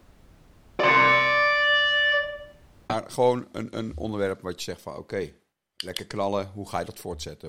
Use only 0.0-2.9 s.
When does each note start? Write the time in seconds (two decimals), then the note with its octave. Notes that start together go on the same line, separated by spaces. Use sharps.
0.80 D5 C6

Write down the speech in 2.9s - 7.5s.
Maar gewoon een, een onderwerp wat je zegt van, oké, lekker knallen, hoe ga je dat voortzetten?